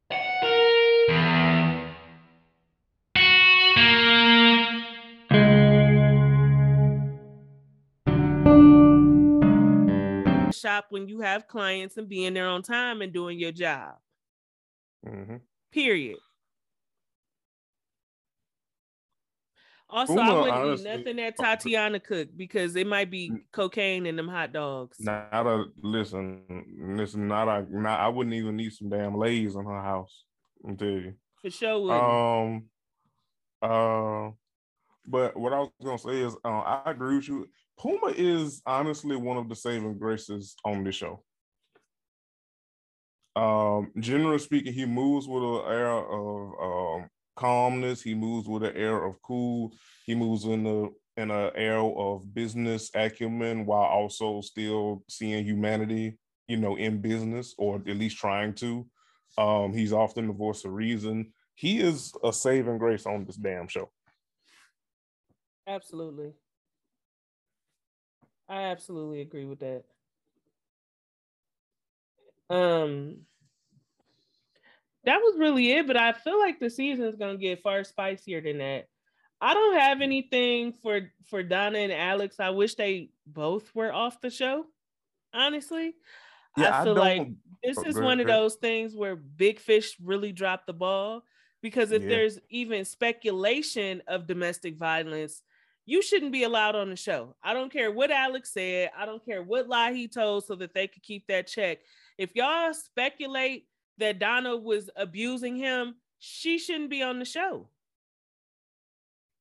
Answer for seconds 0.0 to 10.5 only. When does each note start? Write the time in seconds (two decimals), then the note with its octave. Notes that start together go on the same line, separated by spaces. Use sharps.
0.12 F#5
0.43 A#4
1.09 E2
3.16 F#4
3.77 A#3
5.31 C#2 G#3
8.07 F1 D3 F#3
8.46 D4
9.42 C#3 F#3 G#3
9.88 G2
10.26 D2 F#3 C4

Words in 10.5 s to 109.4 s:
shop when you have clients and being there on time and doing your job. Mm-hmm. Period. Also, Puma, I wouldn't honestly- eat nothing that Tatiana cooked because it might be cocaine in them hot dogs. Not a listen, listen. Not a. Not, I wouldn't even need some damn lays in her house. I'm tell you. For sure. wouldn't. Um. Uh. But what I was gonna say is, uh, I agree with you. Puma is honestly one of the saving graces on this show. Um, generally speaking, he moves with an air of um, calmness. He moves with an air of cool. He moves in the in an air of business acumen while also still seeing humanity, you know, in business or at least trying to. Um, he's often the voice of reason. He is a saving grace on this damn show. Absolutely. I absolutely agree with that. Um that was really it, but I feel like the season's gonna get far spicier than that. I don't have anything for for Donna and Alex. I wish they both were off the show. Honestly, yeah, I feel like this is one of those things where Big Fish really dropped the ball because if Yeah. there's even speculation of domestic violence, you shouldn't be allowed on the show. I don't care what Alex said. I don't care what lie he told so that they could keep that check. If y'all speculate that Donna was abusing him, she shouldn't be on the show.